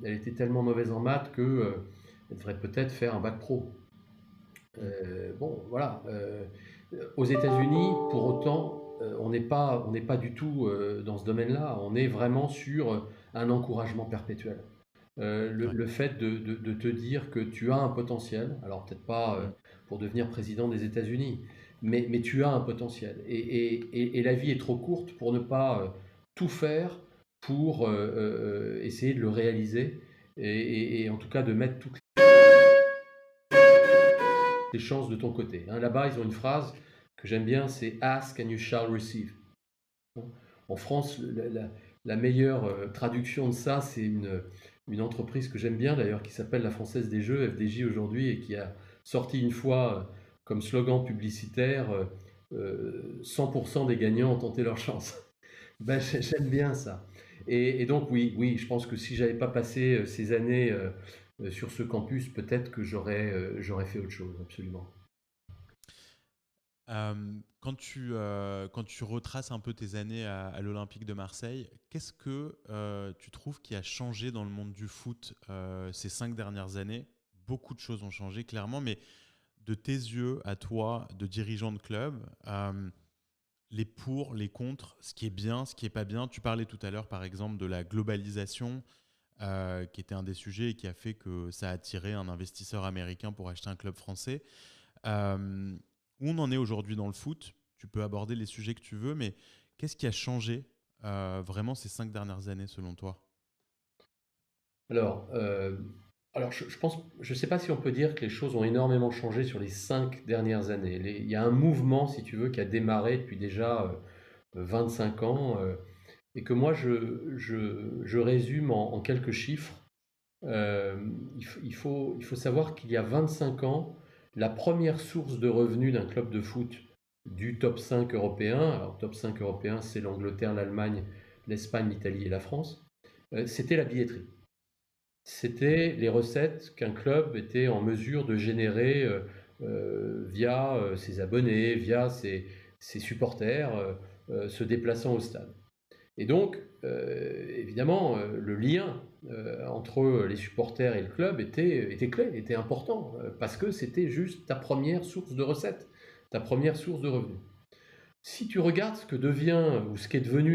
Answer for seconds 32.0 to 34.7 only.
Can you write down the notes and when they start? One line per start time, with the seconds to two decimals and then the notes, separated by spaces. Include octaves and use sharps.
32.17 C#5
33.53 C#5
33.86 C#5
34.20 B4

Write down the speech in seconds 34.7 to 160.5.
les chances de ton côté. Hein, là-bas, ils ont une phrase que j'aime bien, c'est Ask and you shall receive. En France, la, meilleure euh, traduction de ça, c'est une, une, entreprise que j'aime bien d'ailleurs, qui s'appelle la Française des Jeux, FDJ aujourd'hui, et qui a sorti une fois euh, comme slogan publicitaire 100% euh, des gagnants ont tenté leur chance. ben, j'aime bien ça. Et, donc oui, oui, je pense que si j'avais pas passé ces années sur ce campus, peut-être que j'aurais j'aurais fait autre chose, absolument. Euh, quand, tu, euh, quand tu retraces un peu tes années à, l'Olympique de Marseille, qu'est-ce que euh, tu trouves qui a changé dans le monde du foot ces cinq dernières années? Beaucoup de choses ont changé, clairement, mais de tes yeux à toi, de dirigeant de club, les pour, les contre, ce qui est bien, ce qui est pas bien. Tu parlais tout à l'heure, par exemple, de la globalisation, qui était un des sujets et qui a fait que ça a attiré un investisseur américain pour acheter un club français. Où on en est aujourd'hui dans le foot Tu peux aborder les sujets que tu veux, mais qu'est-ce qui a changé euh, vraiment ces cinq dernières années selon toi? Alors, euh, alors je, pense, je ne sais pas si on peut dire que les choses ont énormément changé sur les cinq dernières années. il y a un mouvement, si tu veux, qui a démarré depuis déjà 25 euh, ans et que moi je, je, résume en, quelques chiffres. il, faut, il faut savoir qu'il y a 25 ans, la première source de revenus d'un club de foot du top 5 européen, alors top 5 européen c'est l'Angleterre, l'Allemagne, l'Espagne, l'Italie et la France, euh, c'était la billetterie. C'était les recettes qu'un club était en mesure de générer euh, euh, via ses abonnés, via ses supporters, se déplaçant au stade. Et donc, évidemment, euh, le lien euh, entre les supporters et le club était, clé, était important, parce que c'était juste ta première source de recettes, ta première source de revenus. Si tu regardes ce que devient ou ce qu'est devenu